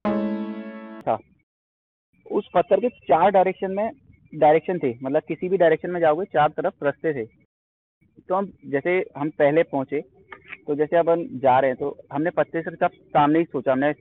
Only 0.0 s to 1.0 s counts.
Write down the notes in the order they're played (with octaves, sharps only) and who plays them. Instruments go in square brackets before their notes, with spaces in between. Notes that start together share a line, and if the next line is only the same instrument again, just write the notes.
[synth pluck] G#3 [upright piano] A3 C#4 E4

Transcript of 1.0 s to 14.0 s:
था। उस पत्थर के चार डायरेक्शन में डायरेक्शन थे मतलब किसी भी डायरेक्शन में जाओगे, चार तरफ़ रास्ते थे। तो हम जैसे हम पहले पहुँचे तो जैसे अपन जा रहे हैं तो हमने पत्ते से सब सामने ही सोचा, हमने